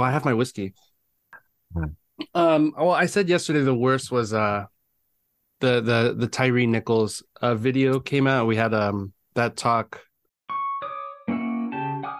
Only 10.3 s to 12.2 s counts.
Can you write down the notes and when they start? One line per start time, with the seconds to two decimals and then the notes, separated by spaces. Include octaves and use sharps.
10.50 C#6
10.82 C#5 D6 D#6
11.28 A#3 C#4 E4 F#5 E6
11.72 C#3 G4 A5
12.03 F#5 G#5 D6 D#6 F6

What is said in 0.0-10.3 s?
I have my whiskey. Hmm. Um well, I said yesterday the worst was uh the the the Tyre Nichols uh video came out. We had um that talk